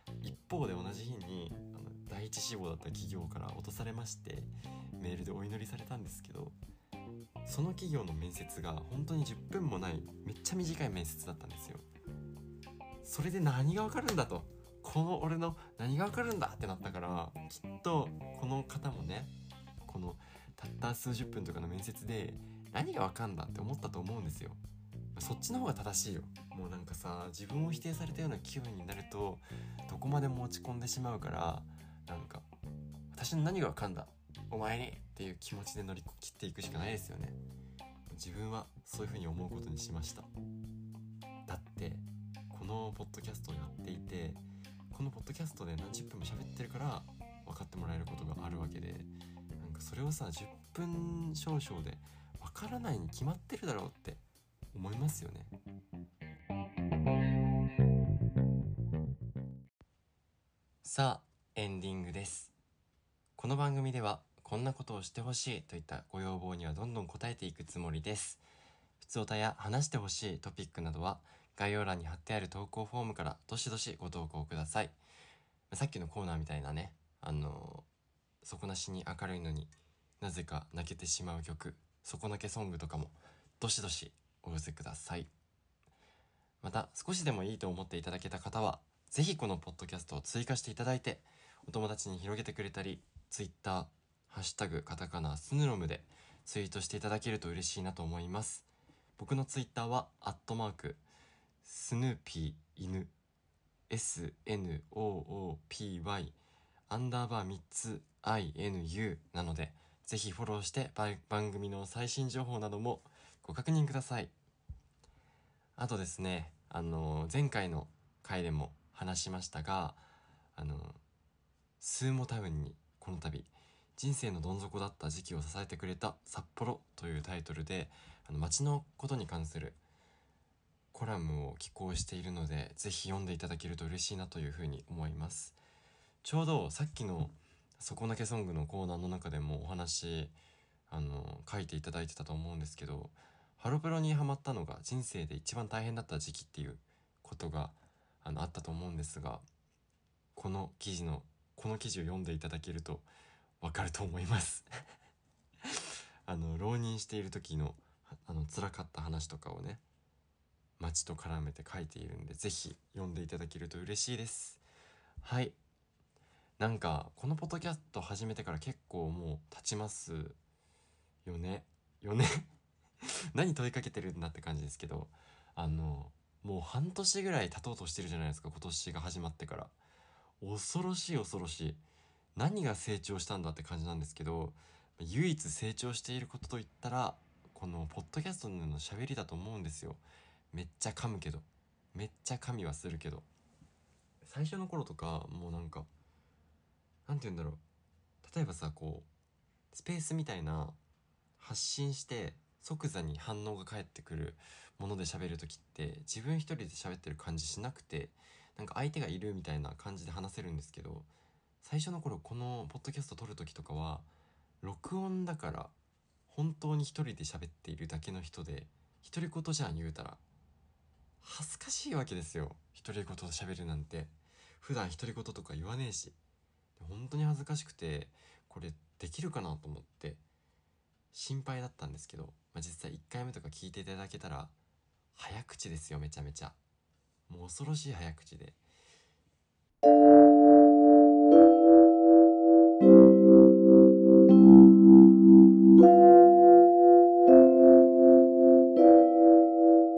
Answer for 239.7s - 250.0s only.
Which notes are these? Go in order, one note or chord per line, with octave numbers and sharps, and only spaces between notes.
D4 A4 D5 F5
E4 B4 D5 F5
G3 C4 E4 G4 C5
G3 C4 E4
F4 B4 F5
C4 F4 C5 E5
E4 B4 D5 F5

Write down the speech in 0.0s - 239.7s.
一方で同じ日にあの第一志望だった企業から落とされましてメールでお祈りされたんですけど その企業の面接が本当に10分もないめっちゃ短い面接だったんですよ それで何がわかるんだと。この俺の何がわかるんだってなったからきっとこの方もねこのたった数十分とかの面接で何がわかんだって思ったと思うんですよ。そっちの方が正しいよ。もうなんかさ自分を否定されたような気分になるとどこまでも落ち込んでしまうからなんか私の何がわかんだお前にっていう気持ちで乗り切っていくしかないですよね。自分はそういう風に思うことにしました。だってこのポッドキャストをやっていてこのポッドキャストで何十分も喋ってるから分かってもらえることがあるわけで なんかそれをさ10分少々で 分からないに決まってるだろうって思いますよね。さあエンディングです。この番組ではこんなことをしてほしいといったご要望にはどんどん答えていくつもりです。普通歌や話してほしいトピックなどは概要欄に貼ってある投稿フォームからどしどしご投稿ください。さっきのコーナーみたいなねあの底なしに明るいのになぜか泣けてしまう曲底泣けソングとかもどしどしお寄せください。また少しでもいいと思っていただけた方はぜひこのポッドキャストを追加していただいて お友達に広げてくれたり Twitter ハッシュタグカタカナスヌロムでツイートしていただけると嬉しいなと思います。僕のツイッターはアットマークスヌーピー犬。SNOOPY アンダーバー3つ INU なのでぜひフォローして 番組の最新情報などもご確認ください。あとですねあの前回の回でも話しましたがあのスーモタウンにこの度人生のどん底だった時期を支えてくれた札幌というタイトルであの街のことに関するコラムを寄稿しているのでぜひ読んでいただけると嬉しいなというふうに思います。ちょうどさっきの「底抜けソング」のコーナーの中でもお話あの書いていただいてたと思うんですけどハロプロにハマったのが人生で一番大変だった時期っていうことがあのあったと思うんですがこの記事のこの記事を読んでいただけるとわかると思います。あの浪人している時のあの辛かった話とかをね街と絡めて書いているんで、ぜひ読んでいただけると嬉しいです。はい。なんか、このポッドキャスト始めてから結構もう経ちますよね。よね？何問いかけてるんだって感じですけど、あの、もう半年ぐらい経とうとしてるじゃないですか、今年が始まってから。恐ろしい恐ろしい。何が成長したんだって感じなんですけど、唯一成長していることといったら、このポッドキャストの喋りだと思うんですよ。めっちゃ噛むけど。めっちゃ噛みはするけど。最初の頃とかもうなんかなんて言うんだろう。例えばさこうスペースみたいな発信して即座に反応が返ってくるもので喋る時って自分一人で喋ってる感じしなくてなんか相手がいるみたいな感じで話せるんですけど最初の頃このポッドキャスト撮る時とかは録音だから本当に一人で喋っているだけの人で独り言じゃん言うたら。恥ずかしいわけですよ。独り言で喋るなんて。普段独り言とか言わねえし。本当に恥ずかしくてこれできるかなと思って 心配だったんですけど、まあ、実際1回目とか聞いていただけたら 早口ですよめちゃめちゃ。もう恐ろしい早口で。